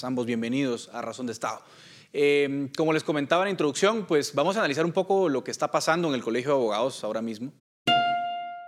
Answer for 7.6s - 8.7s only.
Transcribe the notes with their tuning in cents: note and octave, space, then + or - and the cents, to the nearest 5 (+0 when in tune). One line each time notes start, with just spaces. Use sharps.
F5 +10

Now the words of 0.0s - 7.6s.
Ambos bienvenidos a Razón de Estado. Eh, como les comentaba en la introducción, pues vamos a analizar un poco lo que está pasando en el Colegio de Abogados ahora mismo.